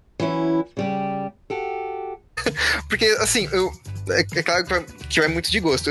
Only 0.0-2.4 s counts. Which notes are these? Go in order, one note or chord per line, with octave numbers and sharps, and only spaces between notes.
E3 F#3 C#4 E4
C#3 G3 G4
F#4 G4 A4